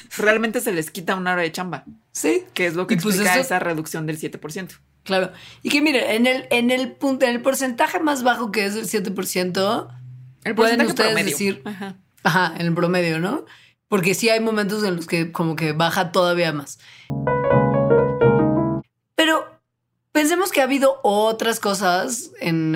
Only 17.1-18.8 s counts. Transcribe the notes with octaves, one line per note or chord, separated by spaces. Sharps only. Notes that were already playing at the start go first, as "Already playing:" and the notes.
Already playing: D#2 C#3 G#3
B4
C#5
D#2 C#3 G#3 B4
C#5
A#4
B4
D#2 C#3 G#3 A#4
D#4
E4